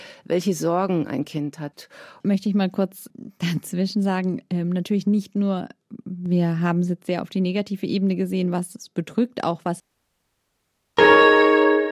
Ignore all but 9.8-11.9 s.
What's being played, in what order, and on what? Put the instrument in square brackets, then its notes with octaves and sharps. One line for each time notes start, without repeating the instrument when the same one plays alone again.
[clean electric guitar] D#4 G#4 A#4 [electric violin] C#5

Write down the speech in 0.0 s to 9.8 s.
welche Sorgen ein Kind hat. Möchte ich mal kurz dazwischen sagen, ähm, natürlich nicht nur wir haben es jetzt sehr auf die negative Ebene gesehen, was es bedrückt, auch was